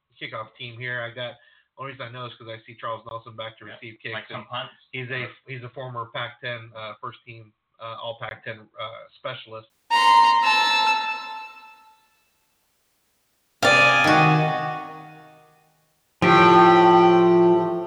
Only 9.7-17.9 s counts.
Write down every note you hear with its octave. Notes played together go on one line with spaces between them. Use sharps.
A#5 C6
A5 E6
C3 D5 D#5 F5 G#5
D#3 F#4
A2 F3 G4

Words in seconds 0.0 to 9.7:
kickoff team here. I got. Only reason I know is because I see Charles Nelson back to Yeah, receive kicks. like some punts. he's a he's a former Pac-10 uh, first team uh, All Pac-10 uh, specialist.